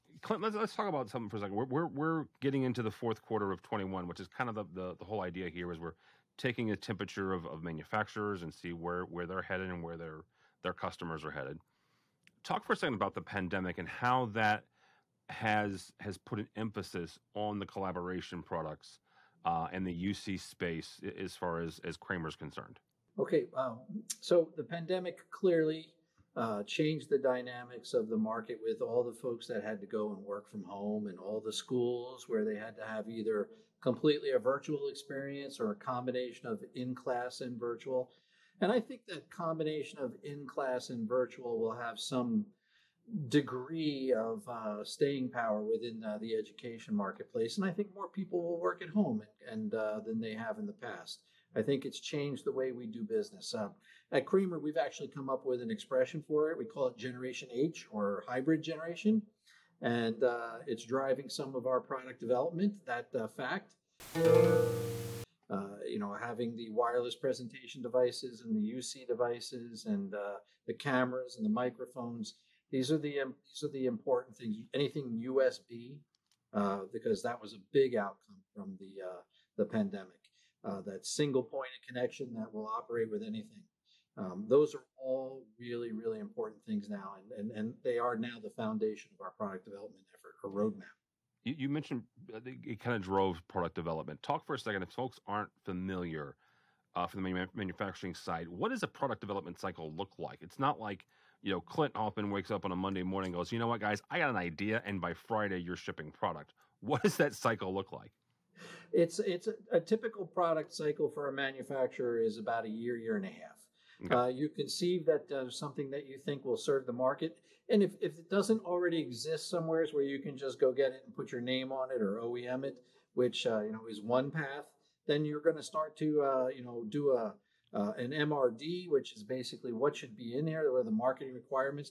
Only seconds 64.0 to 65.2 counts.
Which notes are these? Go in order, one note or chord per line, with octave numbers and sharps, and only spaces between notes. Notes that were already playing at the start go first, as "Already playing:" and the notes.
E3
A#2
F3
G2